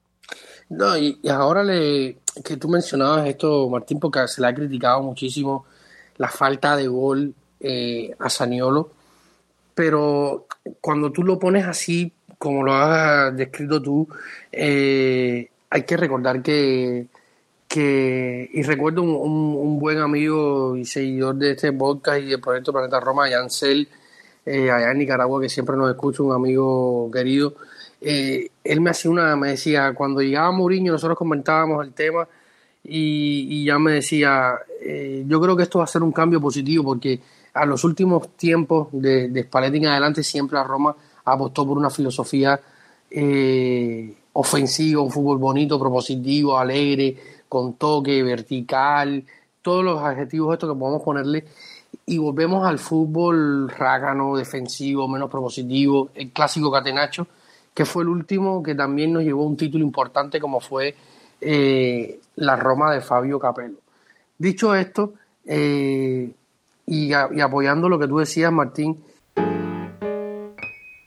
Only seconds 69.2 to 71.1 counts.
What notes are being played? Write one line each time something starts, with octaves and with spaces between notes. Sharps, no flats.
G2 F3 A3 G#4
G#3 D5
C#7 D#7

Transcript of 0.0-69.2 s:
No, y, y ahora le, que tú mencionabas esto, Martín, porque se le ha criticado muchísimo la falta de gol eh, a Saniolo, pero cuando tú lo pones así, como lo has descrito tú, eh, hay que recordar que, que y recuerdo un, un- buen amigo y seguidor de este podcast y del proyecto Planeta Roma, Yancel, eh, allá en Nicaragua, que siempre nos escucha, un amigo querido, eh, él me hacía una, me decía, cuando llegaba Mourinho, nosotros comentábamos el tema y, y ya me decía, eh, yo creo que esto va a ser un cambio positivo porque a los últimos tiempos de, de en adelante siempre la Roma apostó por una filosofía eh, ofensiva, un fútbol bonito, propositivo, alegre, con toque, vertical, todos los adjetivos estos que podemos ponerle y volvemos al fútbol rácano, defensivo, menos propositivo, el clásico catenacho, que fue el último que también nos llevó un título importante como fue eh, la Roma de Fabio Capello. Dicho esto, eh, y, a- apoyando lo que tú decías, Martín,